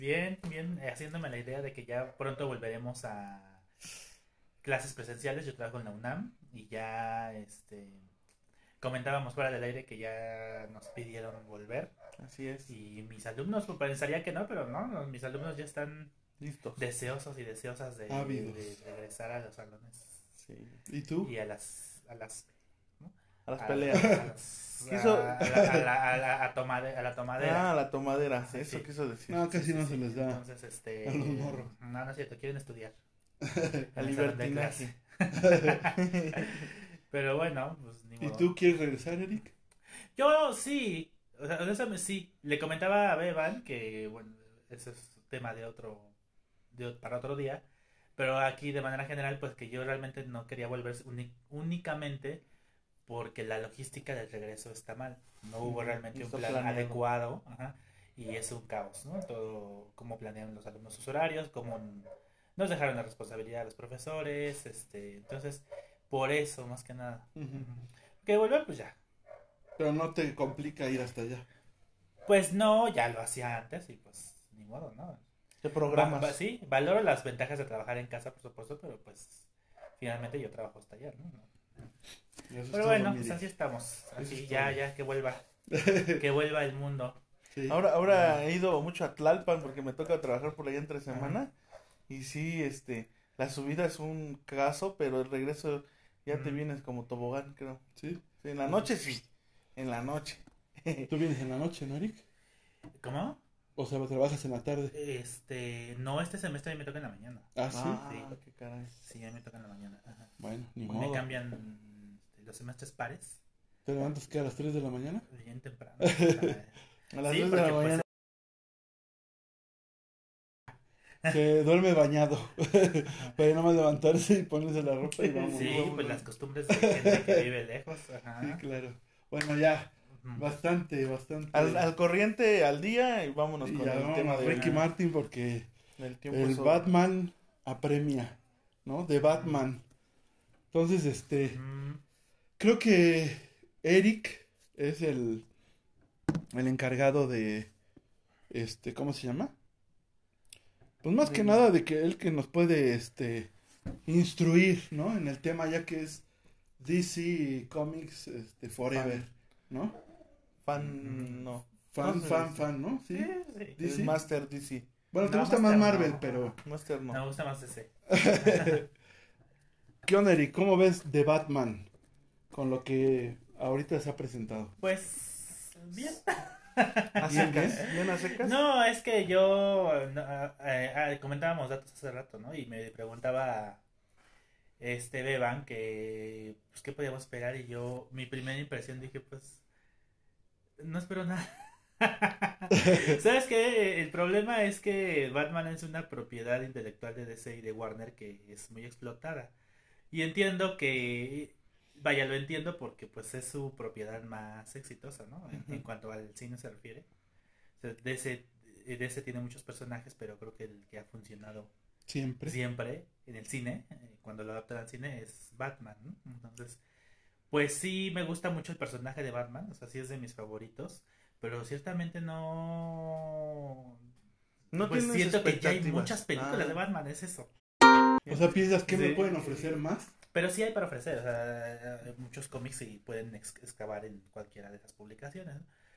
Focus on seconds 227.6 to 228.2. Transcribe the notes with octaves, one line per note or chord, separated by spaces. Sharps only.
C4 G4 A#4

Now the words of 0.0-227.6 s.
Bien, bien, eh, haciéndome la idea de que ya pronto volveremos a clases presenciales. Yo trabajo en la UNAM y ya este comentábamos fuera del aire que ya nos pidieron volver Así es. y mis alumnos pues, pensaría que no, pero no, no, mis alumnos ya están Listos. deseosos y deseosas de, de regresar a los salones Sí. ¿Y tú? y a las a las A las a- peleas. a, las- Quiso- a, a la, a la- a la- a tomade- a la tomadera. Ah, la tomadera. Sí, Eso sí. quiso decir. No, casi Sí, no sí, se sí. les da. Entonces, este. a los morros. No, no es cierto, quieren estudiar. Al libertinaje. clase. Pero bueno, pues ni ¿Y modo. tú quieres regresar, Eric? Yo sí. O sea, honestamente, sí. Le comentaba a Beban que, bueno, ese es tema de otro. De, para otro día. Pero aquí, de manera general, pues que yo realmente no quería volver uni- únicamente porque la logística del regreso está mal. No hubo realmente un plan planeado. adecuado. ajá, y es un caos, ¿no? Todo, cómo planean los alumnos sus horarios, cómo nos dejaron la responsabilidad a los profesores, este, entonces, por eso, más que nada. Que volver, pues ya. Pero no te complica ir hasta allá. Pues no, ya lo hacía antes y pues ni modo, ¿no? Te programas. Va- va- sí, valoro las ventajas de trabajar en casa, por supuesto, pero pues finalmente yo trabajo hasta allá, ¿no? Pero bueno, pues así estamos. Así es ya, ya, que vuelva. que vuelva el mundo. Sí. Ahora, ahora he ido mucho a Tlalpan porque me toca trabajar por allá entre semana. Y sí, este, la subida es un caso, pero el regreso ya te vienes como tobogán, creo. Sí. Sí, en la noche sí. En la noche. Tú vienes en la noche, ¿no, Eric? ¿Cómo? O sea, trabajas en la tarde. Este, no, este semestre a mí me toca en la mañana. Ah, sí. Ah, Sí. qué caray. Sí, a mí me toca en la mañana. Ajá. Bueno, ni Me modo. cambian este, los semestres pares, ¿Te levantas que a las 3 de la mañana? bien temprano. A las Sí, 2 de la pues. Se duerme bañado. Para nada más levantarse y ponerse la ropa y vamos. Sí, pues las costumbres de gente que vive lejos. Ajá. Sí, claro. Bueno, ya. Bastante, bastante. Al, al corriente al día y vámonos Y con ya el vamos tema de Ricky Martin porque el. Batman apremia, ¿no? De Batman. Entonces, este, Mm, creo que Eric es el, el encargado de, este, ¿cómo se llama? Pues más que nada de que él que nos puede, este, instruir, ¿no? En el tema ya que es DC Comics, este, Forever, ¿no? Fan, no. Fan, No fan, fan, ¿no? Sí. sí, sí. DC. Master DC. Bueno, te No, gusta Master más no. Marvel, pero... Master no. Me gusta más ese. ¿Qué onda, Eric? ¿Cómo ves The Batman? Con lo que ahorita se ha presentado? Pues bien. ¿A Bien, secas? ¿Bien a secas? No, es que yo no, eh, comentábamos datos hace rato, ¿no? Y me preguntaba este Beban que pues qué podíamos esperar y yo mi primera impresión dije, pues no espero nada. ¿Sabes qué? El problema es que Batman es una propiedad intelectual de DC y de Warner que es muy explotada. Y entiendo que, vaya, lo entiendo porque pues es su propiedad más exitosa, ¿no? En, en cuanto al cine se refiere. O sea, DC, DC tiene muchos personajes, pero creo que el que ha funcionado Siempre. siempre en el cine, eh, cuando lo adaptan al cine, es Batman, ¿no? Entonces, pues sí me gusta mucho el personaje de Batman, o sea, sí es de mis favoritos, pero ciertamente no... No pues siento que ya hay muchas películas Ah. de Batman, es eso.